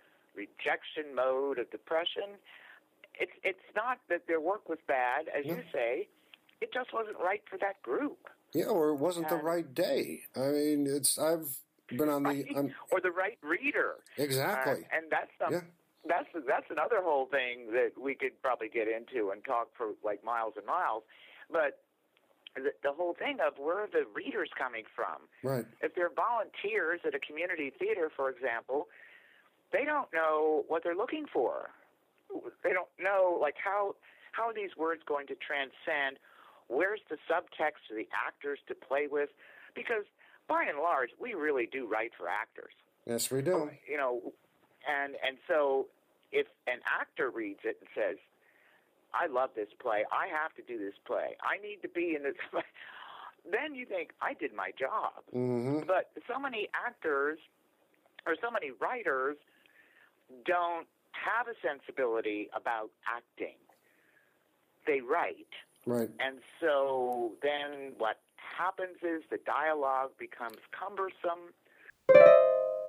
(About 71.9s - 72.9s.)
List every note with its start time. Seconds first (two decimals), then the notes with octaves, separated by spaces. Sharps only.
72.09 C5
72.14 D5
72.20 E5
72.26 D#5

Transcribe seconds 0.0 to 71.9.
rejection mode of depression. It's it's not that their work was bad, as you say. It just wasn't right for that group, Yeah, or it wasn't the right day. I mean, it's I've been on the or the right reader. exactly. Uh, and that's some, Yeah. that's that's another whole thing that we could probably get into and talk for like miles and miles. But the, the whole thing of where are the readers coming from? right. If they're volunteers at a community theater, for example, they don't know what they're looking for. They don't know like how how are these words going to transcend? Where's the subtext for the actors to play with? Because by and large, we really do write for actors Yes, we do. you know, and and so if an actor reads it and says, "I love this play. I have to do this play. I need to be in this," play," then you think I did my job. hmm But so many actors or so many writers don't have a sensibility about acting. They write. Right. And so then what happens is the dialogue becomes cumbersome.